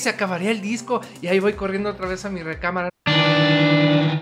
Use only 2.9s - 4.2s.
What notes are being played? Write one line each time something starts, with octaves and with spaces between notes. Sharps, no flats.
D#3 E3 D4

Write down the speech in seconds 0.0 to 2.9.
Se acabaría el disco. Y ahí voy corriendo otra vez a mi recámara.